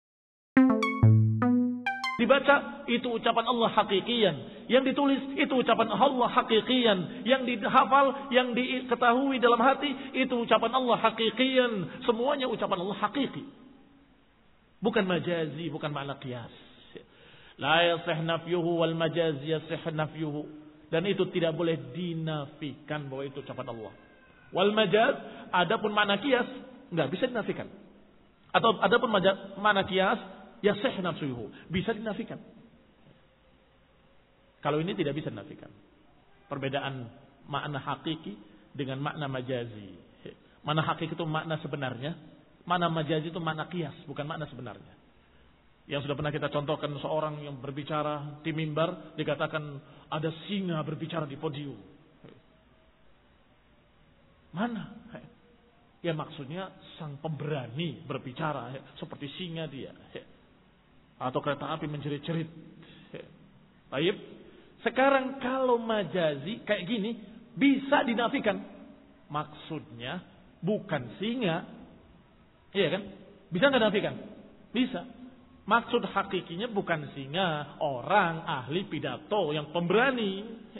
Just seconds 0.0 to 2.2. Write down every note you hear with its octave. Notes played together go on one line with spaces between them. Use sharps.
C4
A3
C#6
A2
B3
G5
C6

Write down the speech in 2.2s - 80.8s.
dibaca itu ucapan Allah hakikian. Yang ditulis itu ucapan Allah hakikian. Yang dihafal, yang diketahui dalam hati itu ucapan Allah hakikian. Semuanya ucapan Allah hakiki. Bukan majazi, bukan makna qiyas. La yasih nafyuhu wal majazi yasih nafyuhu. Dan itu tidak boleh dinafikan bahwa itu ucapan Allah. Wal majaz, adapun makna qiyas, enggak bisa dinafikan. Atau adapun makna qiyas, yasih nafyuhu. Bisa dinafikan. Kalau ini tidak bisa dinafikan. Perbedaan makna hakiki dengan makna majazi. Makna hakiki itu makna sebenarnya, Mana majazi itu makna kias, bukan makna sebenarnya. Yang sudah pernah kita contohkan seorang yang berbicara di mimbar dikatakan ada singa berbicara di podium. Mana? Ya maksudnya sang pemberani berbicara seperti singa dia. Atau kereta api menjerit-jerit. Baik. Sekarang kalau majazi kayak gini bisa dinafikan. Maksudnya bukan singa Iya kan? Bisa nggak nafikan? Bisa. Maksud hakikinya bukan singa, orang ahli pidato yang pemberani.